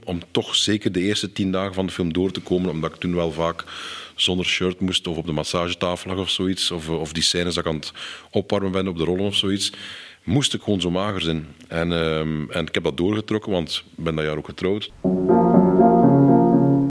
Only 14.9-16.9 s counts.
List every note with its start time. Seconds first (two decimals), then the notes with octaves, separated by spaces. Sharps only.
15.04 F#2
15.29 F3 A#3 F4
15.54 F#2
15.79 F3 A#3 F4
16.03 C#3
16.28 F3 A#3
16.53 C#3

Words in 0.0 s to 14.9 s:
Om toch zeker de eerste 10 dagen van de film door te komen. Omdat ik toen wel vaak zonder shirt moest of op de massagetafel lag of zoiets. Of, of die scènes dat ik aan het opwarmen ben op de rollen of zoiets. Moest ik gewoon zo mager zijn. En, ehm, en ik heb dat doorgetrokken, want ik ben dat jaar ook getrouwd.